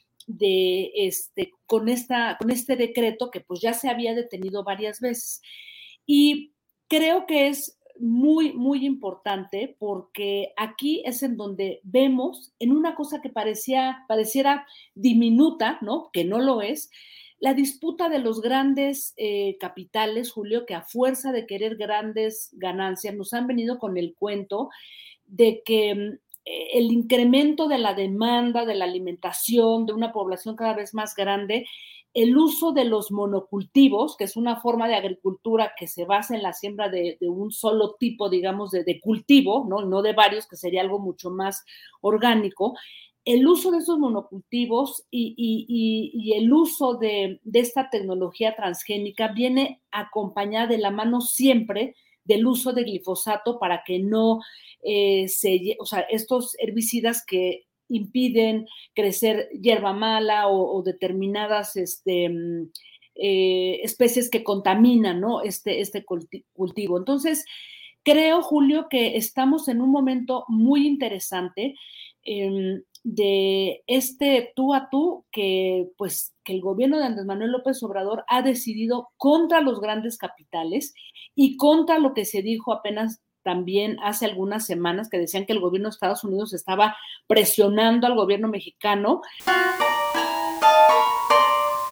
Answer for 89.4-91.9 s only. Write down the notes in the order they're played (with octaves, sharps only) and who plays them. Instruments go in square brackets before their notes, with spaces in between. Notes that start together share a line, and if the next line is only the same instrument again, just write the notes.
[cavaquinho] F4 F#4
D5 A#5
E4 G#5 A#5
D#5 F5 A5
A#4 A#5 B5 C#6
D5 A#5 C6